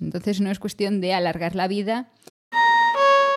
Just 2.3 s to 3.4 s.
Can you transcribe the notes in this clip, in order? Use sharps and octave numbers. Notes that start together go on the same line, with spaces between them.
A#5
C#5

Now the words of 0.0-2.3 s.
Entonces no es cuestión de alargar la vida,